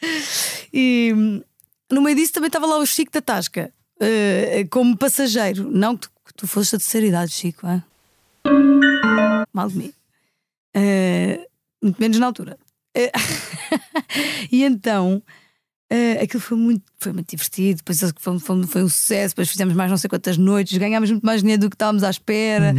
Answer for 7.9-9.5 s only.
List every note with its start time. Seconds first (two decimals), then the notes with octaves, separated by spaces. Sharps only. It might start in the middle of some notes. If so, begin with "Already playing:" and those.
8.45 C#4 D4
8.82 F#6 A6 A#6 F#7
9.03 A3 C6 F6
9.18 D#5